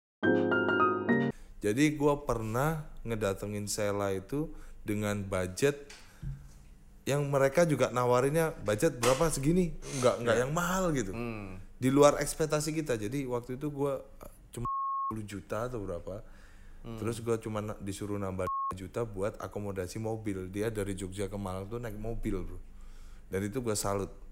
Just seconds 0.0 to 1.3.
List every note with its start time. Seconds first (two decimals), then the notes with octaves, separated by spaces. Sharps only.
0.23 G#2 F3 G#3 C4 G6
0.51 F6
0.69 F6
0.80 D#6
1.08 C#3 G3 A#3 A#6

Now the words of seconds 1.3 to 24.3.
Jadi gue pernah ngedatengin Sela itu dengan budget yang mereka juga nawarinnya budget berapa segini, nggak nggak yang mahal gitu, di luar ekspektasi kita. Jadi waktu itu gue cuma 10 juta atau berapa, terus gue cuma disuruh nambah juta buat akomodasi mobil. Dia dari Jogja ke Malang tuh naik mobil bro, dan itu gue salut.